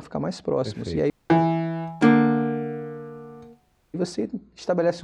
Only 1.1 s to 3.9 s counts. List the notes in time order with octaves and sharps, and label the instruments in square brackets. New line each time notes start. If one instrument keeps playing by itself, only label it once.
[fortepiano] E3
[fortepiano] D3 [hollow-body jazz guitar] A#3